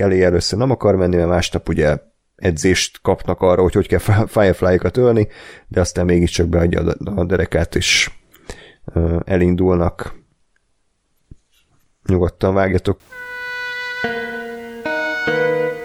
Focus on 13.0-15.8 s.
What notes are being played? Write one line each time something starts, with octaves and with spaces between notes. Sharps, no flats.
B4
A#3
D#4 F#5
D#3 A#3 B4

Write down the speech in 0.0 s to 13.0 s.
elé először nem akar menni, mert másnap ugye edzést kapnak arra, hogy hogy kell Firefly-okat ölni, de aztán mégiscsak beadja a derekát, és elindulnak. Nyugodtan vágjatok